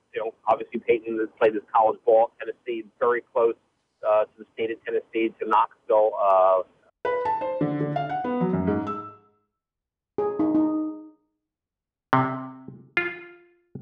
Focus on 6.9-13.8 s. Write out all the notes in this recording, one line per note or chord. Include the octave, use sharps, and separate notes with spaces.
B4
A5
C5
D3
D3
F5
F#5
B3
F#3
F#2
G#2
E6
G#4
D#4
D#4
C3
F4